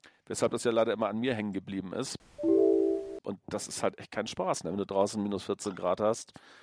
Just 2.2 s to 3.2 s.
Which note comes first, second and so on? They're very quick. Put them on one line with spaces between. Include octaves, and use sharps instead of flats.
D5 E4 G4 A4 E5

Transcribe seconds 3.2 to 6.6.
Und das ist halt echt kein Spaß, ne? wenn du draußen minus 14 Grad hast